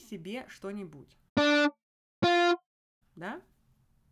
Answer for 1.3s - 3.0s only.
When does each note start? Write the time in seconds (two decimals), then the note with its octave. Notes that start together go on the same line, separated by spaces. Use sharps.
1.37 D4
2.24 F4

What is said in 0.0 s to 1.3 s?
себе что-нибудь,